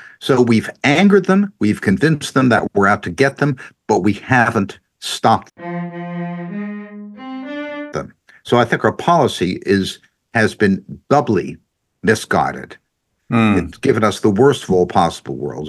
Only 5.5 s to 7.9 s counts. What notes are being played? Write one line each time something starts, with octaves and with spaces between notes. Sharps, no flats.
F3
F3
G#3
C4
D4